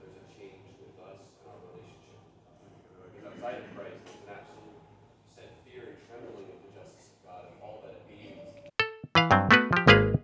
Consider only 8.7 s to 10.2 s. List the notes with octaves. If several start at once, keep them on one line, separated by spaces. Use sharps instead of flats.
A4
E3 B4 F5
G2 F#3 C4
A3 B3 F#4 B4
F3 G4
G#1 G#3 A#3 G#4 B4 F5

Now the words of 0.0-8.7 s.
there's a change with us and our relationship. Of Christ, there's an absolute set fear and trembling of the justice of God and all that it means.